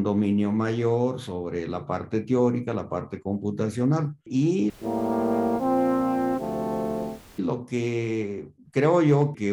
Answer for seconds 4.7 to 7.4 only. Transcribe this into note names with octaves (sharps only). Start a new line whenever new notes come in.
A2 G3 A#3
A#2 F3 C4
D2 C3 F3 A3 C4